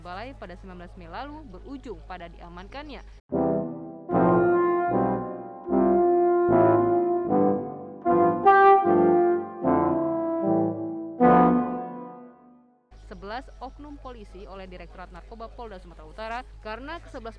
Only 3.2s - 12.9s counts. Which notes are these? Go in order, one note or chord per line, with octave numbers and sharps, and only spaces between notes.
E2 C3 G3
B1 A2 F3 C4 F4
B1 B2 G3 C4
C2 C3 G3 C4 F4
A1 A2 E3 B3
A1 G2 D3 G3 B3
A1 G2 F3 B3 F4
G4
G2 F3 A3 F4
F2 D3 F3 A3 C4 E4
A2 E3 G3
D2 D3 F3 B3